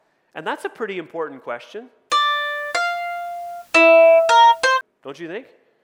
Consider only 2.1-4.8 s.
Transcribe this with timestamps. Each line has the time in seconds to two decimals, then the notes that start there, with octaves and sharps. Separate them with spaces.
2.12 D5
2.75 F5
3.74 E4
4.29 A#4
4.63 C5